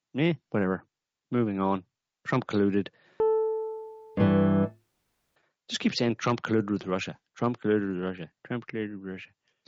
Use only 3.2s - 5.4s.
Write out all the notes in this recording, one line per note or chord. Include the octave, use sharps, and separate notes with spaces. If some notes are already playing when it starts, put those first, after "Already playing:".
Already playing: A4
G2 E3 G3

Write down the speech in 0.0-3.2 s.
eh, whatever. Moving on. Trump colluded.